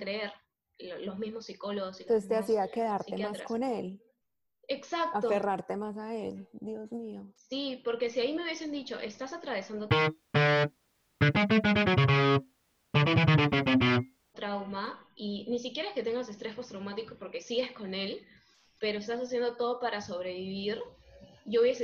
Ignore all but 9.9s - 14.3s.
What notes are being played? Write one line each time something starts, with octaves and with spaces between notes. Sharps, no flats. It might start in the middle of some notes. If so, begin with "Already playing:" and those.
D#3
D3
D3
G#3
A3
G#3
G#3
F#3
C#3
C#3
D3
E3
E3
D#3
D3
C#3
C3
B2